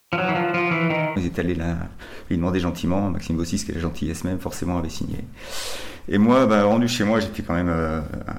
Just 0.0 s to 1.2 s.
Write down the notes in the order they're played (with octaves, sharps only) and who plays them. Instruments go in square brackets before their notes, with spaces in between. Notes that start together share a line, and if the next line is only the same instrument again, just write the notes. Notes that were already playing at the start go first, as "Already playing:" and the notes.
[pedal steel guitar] F3
F#3
E3
F3
F3
E3
D#3